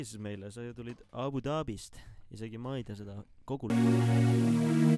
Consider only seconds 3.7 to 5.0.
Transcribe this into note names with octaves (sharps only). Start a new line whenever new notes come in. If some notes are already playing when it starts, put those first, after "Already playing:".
Already playing: A#2 A#3 C#4 F#4
D#3 A#3 E4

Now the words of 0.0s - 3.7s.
siis meile sa ju tulid Abu Dhabist isegi ma ei tea seda kogu